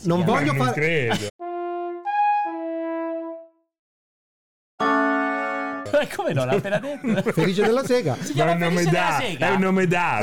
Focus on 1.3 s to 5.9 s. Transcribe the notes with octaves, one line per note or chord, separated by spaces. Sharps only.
F4
G#5
E4
A3 C#4 F#5 D6 A6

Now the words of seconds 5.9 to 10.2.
Eh, Come no? L'ha appena detto. felice della sega Si Ma chiama è un nome Felice della d'arte. Sega. È un nome d'arte.